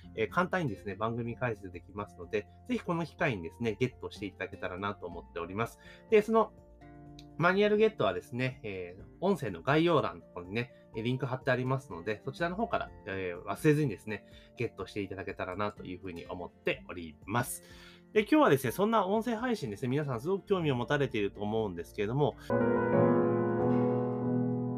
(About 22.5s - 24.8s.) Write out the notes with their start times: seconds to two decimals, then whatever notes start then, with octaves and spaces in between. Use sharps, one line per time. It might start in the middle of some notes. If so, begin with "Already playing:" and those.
Already playing: A#2 G#3 B3 B4 C#5
22.61 A#4
22.76 B4
22.93 A#2 G#3 B3 C#5
23.57 B2 G#3 B3 B4
24.22 B2 G#3 B3